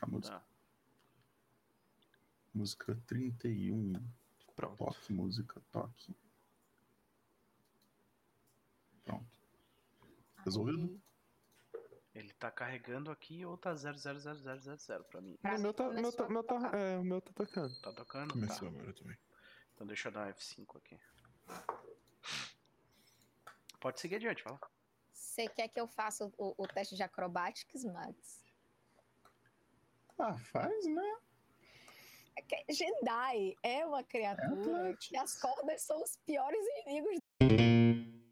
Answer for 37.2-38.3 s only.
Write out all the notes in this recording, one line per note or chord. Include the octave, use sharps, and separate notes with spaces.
C3
A2
A#2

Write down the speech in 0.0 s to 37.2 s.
a música. Tá. Música 31. Pronto. Toque, música, toque. Pronto. Resolvido? Ele tá carregando aqui ou tá 0000000 pra mim? O meu tá, meu tá, meu tá, é, o meu tá tocando. Tá tocando? Começou Tá. agora também. Então deixa eu dar um F5 aqui. Pode seguir adiante, fala. Você quer que eu faça o, o teste de acrobatics, Max? Ah, faz, né? É Jendai é uma criatura Atlético. que as cordas são os piores inimigos